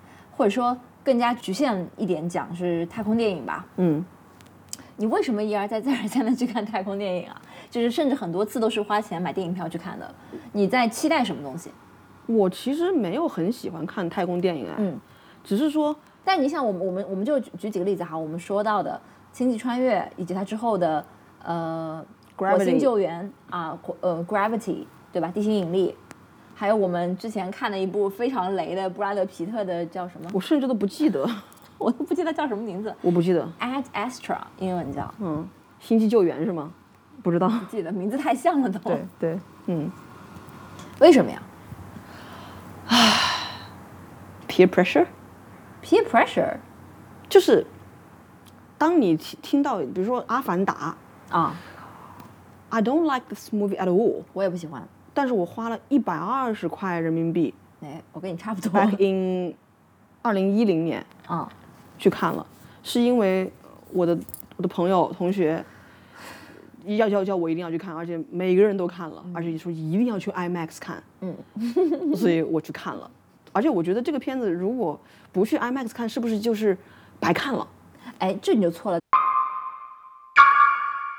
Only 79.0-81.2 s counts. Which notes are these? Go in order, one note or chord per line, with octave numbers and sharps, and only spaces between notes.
C6 D6 D#6
C#6 D6 F6 G#6 C#7 D7